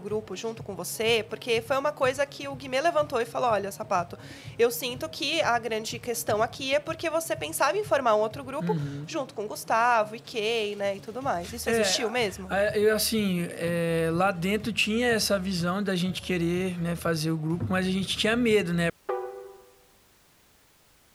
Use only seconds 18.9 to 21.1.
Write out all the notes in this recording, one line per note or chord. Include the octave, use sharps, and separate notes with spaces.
F#4 G4 B4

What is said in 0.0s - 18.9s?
grupo junto com você? Porque foi uma coisa que o Guimê levantou e falou: olha, sapato, eu sinto que a grande questão aqui é porque você pensava em formar um outro grupo Uhum. junto com o Gustavo e Kay, né? E tudo mais. Isso É, existiu mesmo? É, Eu, assim, é, lá dentro tinha essa visão da gente querer né, fazer o grupo, mas a gente tinha medo, né?